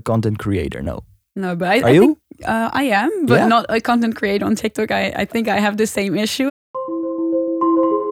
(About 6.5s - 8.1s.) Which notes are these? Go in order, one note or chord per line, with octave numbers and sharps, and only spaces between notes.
C5 C6
E4
C5
E4
C5
E4
E4 C6
C5
C6
G#4